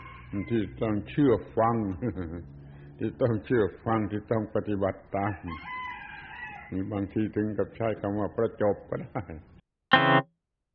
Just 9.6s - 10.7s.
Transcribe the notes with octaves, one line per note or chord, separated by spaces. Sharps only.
C#3 E3 C4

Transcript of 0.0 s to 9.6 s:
ที่ต้องเชื่อฟังที่ต้องเชื่อฟังที่ต้องปฏิบัติตามมีบางทีถึงกับใช้คำว่าประจบก็ได้